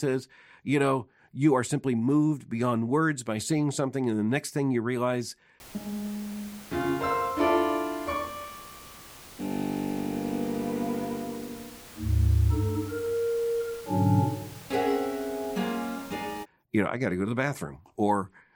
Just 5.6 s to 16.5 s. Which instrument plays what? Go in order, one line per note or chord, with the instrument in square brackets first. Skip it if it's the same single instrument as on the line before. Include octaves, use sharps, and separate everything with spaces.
[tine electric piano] G#3
[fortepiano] C#3 F4
A#4 C5 F5 E6
D4 E4 F4 A4 D5
D5 C#6
[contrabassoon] G1
[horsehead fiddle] A#3 B3
[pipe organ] D2 G#2
G2 D#4 A4
A#4
G#2 B2 D3 F#3 C#4 D4
[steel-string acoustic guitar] C4 C#4 G#4 A#4 E5 F#5
G#3 A#3 C#4 F4
G#3 D#4 D5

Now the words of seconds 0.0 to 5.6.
is. You know, you are simply moved beyond words by seeing something and the next thing you realize,